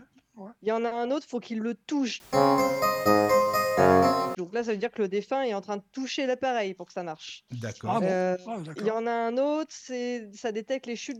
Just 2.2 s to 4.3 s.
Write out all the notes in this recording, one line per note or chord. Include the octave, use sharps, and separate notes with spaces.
C#3 C4
C5
D#5
G#2 D#5
C5
D#5
F#2 C#3
C4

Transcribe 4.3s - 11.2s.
Donc là, ça veut dire que le défunt est en train de toucher l'appareil pour que ça marche. D'accord. Ah bon Euh, Ah, Il y en a un autre, c'est ça détecte les chutes